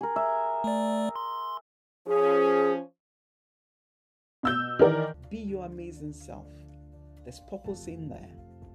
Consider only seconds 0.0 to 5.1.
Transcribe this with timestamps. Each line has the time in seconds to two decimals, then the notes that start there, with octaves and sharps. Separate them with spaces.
0.01 G#4 A#4
0.16 E5
0.64 A3 D5
1.16 C6
2.07 F3 C#4 G#4
4.43 B2 E6 G6
4.79 D#3 E3 A#4 D5